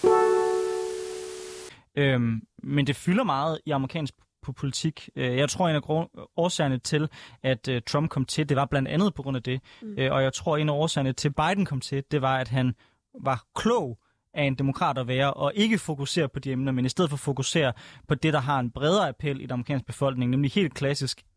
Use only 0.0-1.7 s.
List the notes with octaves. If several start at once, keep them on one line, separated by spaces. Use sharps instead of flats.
F#4 A4